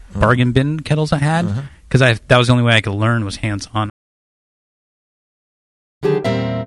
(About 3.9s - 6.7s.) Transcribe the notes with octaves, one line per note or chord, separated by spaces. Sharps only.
D3 D#3 F#3 G4 G#4 A5
E2 A#2 G3 C4 A#4 E5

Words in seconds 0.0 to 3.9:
bargain bin kettles I had. Because I that was the only way I could learn was hands on.